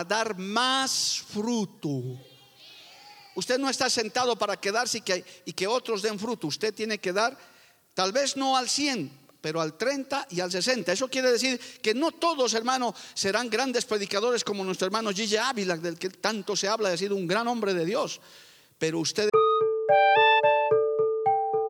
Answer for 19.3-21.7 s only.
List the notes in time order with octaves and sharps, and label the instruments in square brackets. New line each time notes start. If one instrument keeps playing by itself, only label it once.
[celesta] A4 [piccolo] D#6
[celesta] A4
[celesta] D5 [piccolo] G5
[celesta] A4 [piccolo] A5
[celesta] D5 [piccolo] A5
[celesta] A4
A4
G5
A4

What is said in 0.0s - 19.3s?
dar más fruto. Usted no está sentado para quedarse y que, y que otros den fruto, usted tiene que dar, tal vez no al 100, pero al 30 y al 60. Eso quiere decir que no todos, hermano, serán grandes predicadores como nuestro hermano Gigi Ávila, del que tanto se habla, ha sido un gran hombre de Dios pero usted